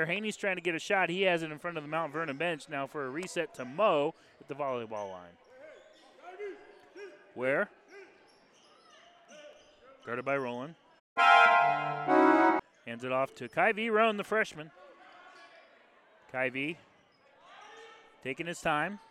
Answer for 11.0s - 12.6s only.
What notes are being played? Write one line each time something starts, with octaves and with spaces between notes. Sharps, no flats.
A#4 E5 F5 G5 G#5 C6
D3
C#4 D#4 E4 F#4 F#5